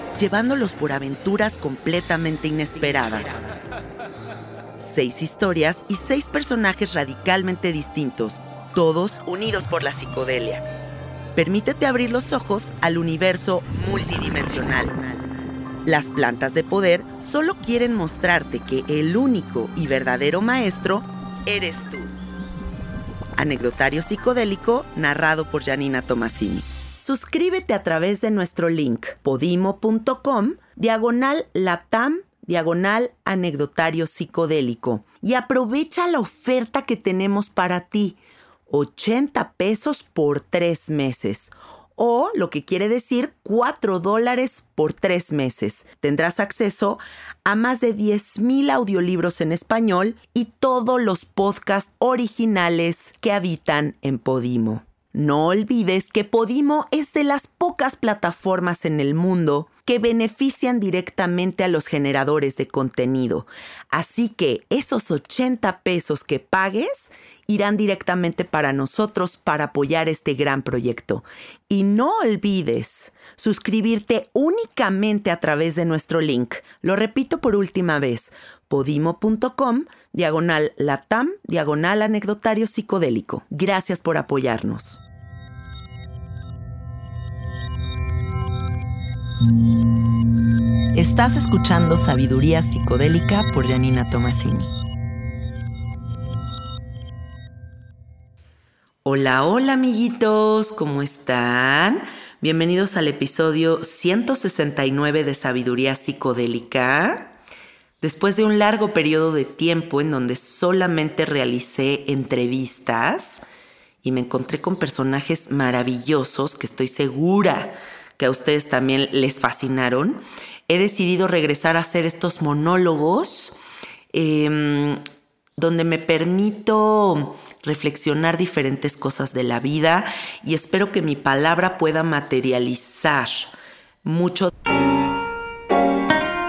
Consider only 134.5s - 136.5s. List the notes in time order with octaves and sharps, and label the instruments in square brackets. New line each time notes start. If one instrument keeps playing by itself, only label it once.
[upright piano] F2 C#3 G3 C#4 [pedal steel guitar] A#4
[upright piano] G3 A#3 C#4 G4 C#5
[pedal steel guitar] D#4
F4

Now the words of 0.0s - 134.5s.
llevándolos por aventuras completamente inesperadas seis historias y seis personajes radicalmente distintos, todos unidos por la psicodelia. Permítete abrir los ojos al universo multidimensional. Las plantas de poder solo quieren mostrarte que el único y verdadero maestro eres tú. Anecdotario psicodélico narrado por Janina Tomasini. Suscríbete a través de nuestro link podimo.com diagonal latam diagonal anecdotario psicodélico y aprovecha la oferta que tenemos para ti. 80 pesos por tres meses o lo que quiere decir 4 dólares por tres meses. Tendrás acceso a más de 10.000 audiolibros en español y todos los podcasts originales que habitan en Podimo. No olvides que Podimo es de las pocas plataformas en el mundo que benefician directamente a los generadores de contenido. Así que esos 80 pesos que pagues irán directamente para nosotros para apoyar este gran proyecto. Y no olvides suscribirte únicamente a través de nuestro link. Lo repito por última vez, podimo.com, diagonal latam, diagonal anecdotario psicodélico. Gracias por apoyarnos. Estás escuchando Sabiduría Psicodélica por Janina Tomasini. Hola, hola amiguitos, ¿cómo están? Bienvenidos al episodio 169 de Sabiduría Psicodélica. Después de un largo periodo de tiempo en donde solamente realicé entrevistas y me encontré con personajes maravillosos que estoy segura que a ustedes también les fascinaron, he decidido regresar a hacer estos monólogos em, donde me permito reflexionar diferentes cosas de la vida y espero que mi palabra pueda materializar mucho